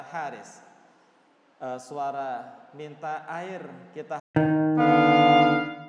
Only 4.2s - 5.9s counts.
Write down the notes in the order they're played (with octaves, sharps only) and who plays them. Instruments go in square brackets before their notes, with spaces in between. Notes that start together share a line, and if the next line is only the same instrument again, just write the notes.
[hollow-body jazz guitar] D#3
[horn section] D3 B3 F5